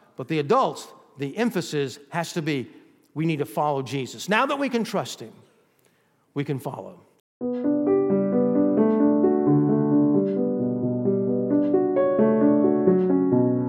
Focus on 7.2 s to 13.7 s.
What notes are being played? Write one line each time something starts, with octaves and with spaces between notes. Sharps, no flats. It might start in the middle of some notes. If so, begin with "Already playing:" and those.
B3
D4
G4
G3
B3
D4
A3
D4
F#4
D3
A3
D4
G3
B3
B2
B2
G3
B3
D4
F#4
C#5
A3
D4
F#4
F#3
C#4
B2